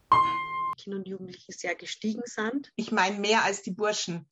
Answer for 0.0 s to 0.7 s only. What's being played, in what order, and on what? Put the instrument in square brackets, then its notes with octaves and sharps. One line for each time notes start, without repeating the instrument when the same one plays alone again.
[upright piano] C6